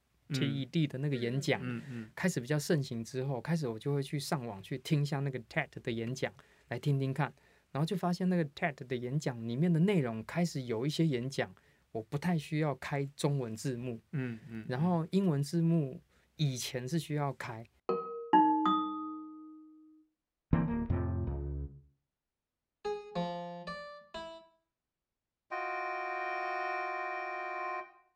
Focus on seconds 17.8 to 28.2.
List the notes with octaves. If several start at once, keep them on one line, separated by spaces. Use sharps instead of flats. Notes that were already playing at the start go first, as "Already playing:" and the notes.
A#4
D#4
D#6
D3 E3 A#3 C4
D1 A#3
F2 A2 C3 F3
C#2
G#4
F3
D5
E4
F4 F#4 D#5 G5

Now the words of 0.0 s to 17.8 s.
TED 的那个演讲 开始比较盛行之后，开始我就会去上网去听一下那个 TED 的演讲，来听听看。然后就发现那个 TED 的演讲里面的内容开始有一些演讲，我不太需要开中文字幕。嗯嗯。然后英文字幕以前是需要开，